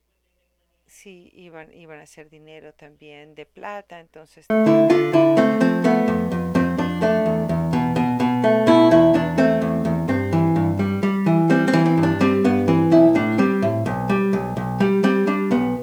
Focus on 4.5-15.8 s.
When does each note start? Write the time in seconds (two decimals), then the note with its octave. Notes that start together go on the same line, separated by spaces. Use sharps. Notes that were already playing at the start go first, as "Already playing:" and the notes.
Already playing: A3
4.66 D3 E4
4.90 D3 F4
5.13 D3 E4
5.37 A3 C4
5.61 F3 C4
5.84 A3 B3
6.08 F2
6.32 F2
6.55 F2 C4
6.78 F2 D4
7.02 A3 D4
7.26 E2
7.49 E2
7.73 B2
7.96 B2
8.20 B2
8.44 A3
8.67 B2 E4
8.91 E2 E4
9.14 E2 D4
9.38 A3 C4
9.61 E2
9.85 E2
10.08 G2 C4
10.33 E3
10.56 G2
10.79 G3
11.03 G3
11.26 E3
11.50 G3 C4
11.68 C4
11.73 E3
11.86 C4
11.97 G2
12.03 D4
12.21 G3 C4
12.44 G2 B3
12.68 E3 C4
12.91 B1 E4
13.15 A2 D4
13.38 G3 C4
13.62 A2
13.86 B1
14.09 G3
14.33 B1
14.57 B1
14.80 G3
15.04 G3 C4
15.27 G3 D4
15.51 B1 B3